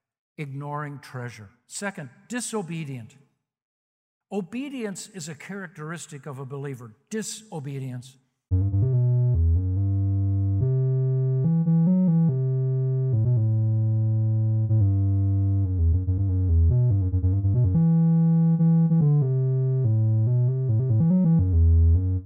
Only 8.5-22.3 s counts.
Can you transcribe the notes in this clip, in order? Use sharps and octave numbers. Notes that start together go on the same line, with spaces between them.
F#2
G2
G2
C3
B2
E2
F#2
G2
C3
E3
E3
F#3
E3
C3
A2
B2
A2
A2
G2
F#2
E2
F#2
F#2
G2
F#2
E2
B2
G2
F#2
F#2
F#2
G2
G2
B2
F#2
E3
E3
E3
D3
C3
A2
B2
C3
A2
C3
A2
E3
F#3
E3
F#2
E2
F#2